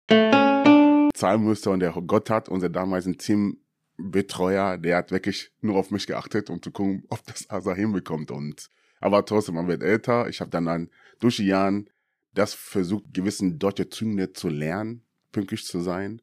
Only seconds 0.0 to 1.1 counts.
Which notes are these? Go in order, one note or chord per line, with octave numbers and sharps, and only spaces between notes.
A3
C#4
D4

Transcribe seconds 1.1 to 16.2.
zahlen musste und der Gott hat, unser damaligen Teambetreuer, der hat wirklich nur auf mich geachtet, um zu gucken, ob das Asa hinbekommt und aber trotzdem, man wird älter. Ich habe dann, dann durch die Jahre das versucht, gewissen deutsche Züge zu lernen, pünktlich zu sein.